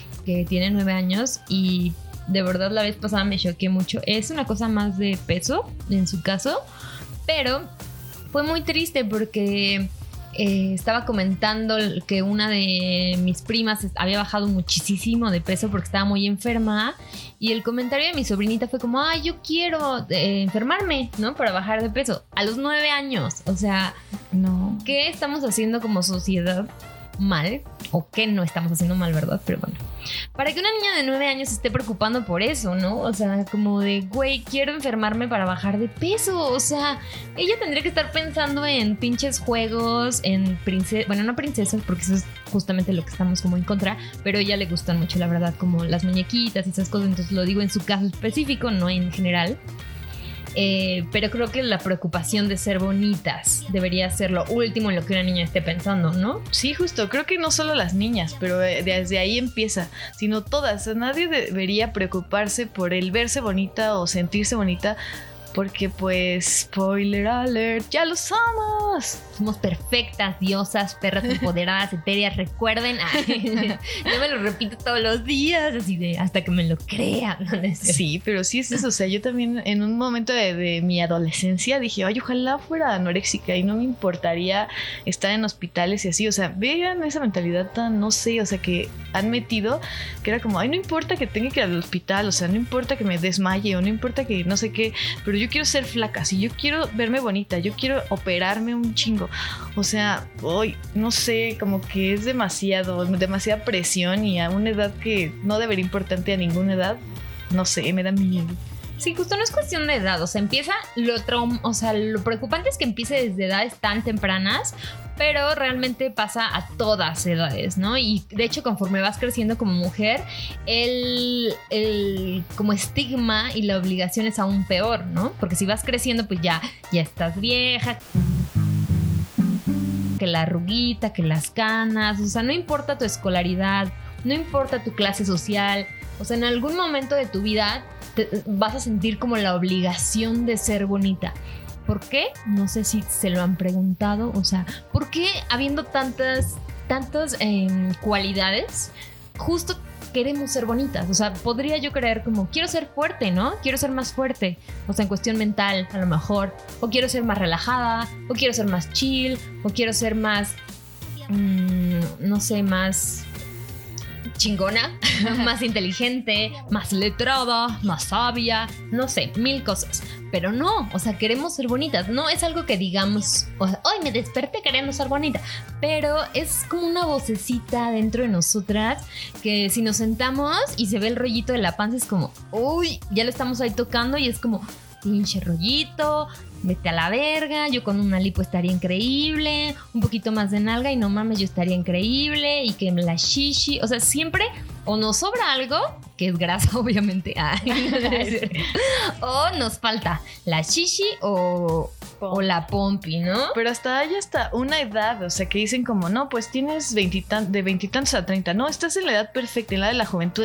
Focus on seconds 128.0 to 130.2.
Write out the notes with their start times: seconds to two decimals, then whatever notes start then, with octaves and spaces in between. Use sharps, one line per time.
128.15 D2 C3 F3 F#3
128.55 G#2 D#3
128.88 F2 G#2 D#3 F#3
129.38 F3 G3 A3 C4
129.66 G1 G3 C#4 D4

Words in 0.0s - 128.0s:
que tiene 9 años y de verdad la vez pasada me choqué mucho. Es una cosa más de peso en su caso, pero fue muy triste porque eh, estaba comentando que una de mis primas había bajado muchísimo de peso porque estaba muy enferma y el comentario de mi sobrinita fue como, ay, yo quiero eh, enfermarme, ¿no? Para bajar de peso. A los nueve años, o sea, No. ¿qué estamos haciendo como sociedad mal? ¿O qué no estamos haciendo mal, verdad? Pero bueno. Para que una niña de 9 años esté preocupando por eso, ¿no? O sea, como de, güey, quiero enfermarme para bajar de peso. O sea, ella tendría que estar pensando en pinches juegos, en princesas, bueno, no princesas, porque eso es justamente lo que estamos como en contra, pero a ella le gustan mucho, la verdad, como las muñequitas y esas cosas. Entonces lo digo en su caso específico, no en general. Eh, pero creo que la preocupación de ser bonitas debería ser lo último en lo que una niña esté pensando, ¿no? Sí, justo. Creo que no solo las niñas, pero eh, desde ahí empieza, sino todas. Nadie debería preocuparse por el verse bonita o sentirse bonita, porque pues, spoiler alert, ya lo somos. Somos perfectas, diosas, perras empoderadas, etéreas. Recuerden, ay, yo me lo repito todos los días, así de hasta que me lo crean. Sí, pero sí es eso. O sea, yo también en un momento de, de mi adolescencia dije, ay, ojalá fuera anoréxica y no me importaría estar en hospitales y así. O sea, vean esa mentalidad tan, no sé, o sea, que han metido, que era como, ay, no importa que tenga que ir al hospital, o sea, no importa que me desmaye o no importa que no sé qué, pero yo quiero ser flaca, si yo quiero verme bonita, yo quiero operarme un chingo. O sea, hoy, no sé, como que es demasiado, demasiada presión y a una edad que no debería importarte a ninguna edad, no sé, me da miedo. Sí, justo no es cuestión de edad, o sea, empieza lo o sea, lo preocupante es que empiece desde edades tan tempranas, pero realmente pasa a todas edades, ¿no? Y de hecho, conforme vas creciendo como mujer, el, el como estigma y la obligación es aún peor, ¿no? Porque si vas creciendo, pues ya, ya estás vieja,